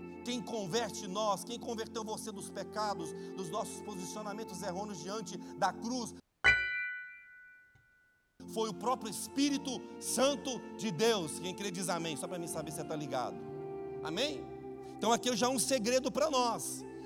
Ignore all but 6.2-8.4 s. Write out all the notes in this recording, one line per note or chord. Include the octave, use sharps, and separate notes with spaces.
F#6 B6 D7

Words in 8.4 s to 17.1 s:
foi o próprio Espírito Santo de Deus. Quem crê diz amém, só para mim saber se você está ligado. Amém? Então aqui já é um segredo para nós.